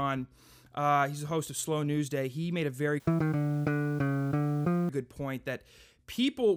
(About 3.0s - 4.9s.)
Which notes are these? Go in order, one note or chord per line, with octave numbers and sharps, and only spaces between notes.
E3
D#3
D3
D3
C#3
D3
F3